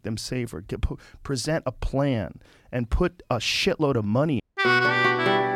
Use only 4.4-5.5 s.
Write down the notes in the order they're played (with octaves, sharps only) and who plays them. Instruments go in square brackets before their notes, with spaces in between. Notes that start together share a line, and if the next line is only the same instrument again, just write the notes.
[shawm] G4
[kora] B2 [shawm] F#4
[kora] D4 [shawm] F#4
[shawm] G4
[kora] F#4
[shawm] E4
[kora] G3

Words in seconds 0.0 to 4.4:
them safer, get, present a plan, and put a shitload of money